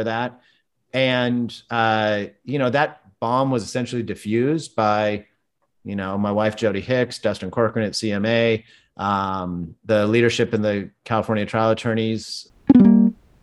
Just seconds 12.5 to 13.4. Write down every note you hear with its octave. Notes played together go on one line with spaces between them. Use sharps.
G3 A#3 B3 C#4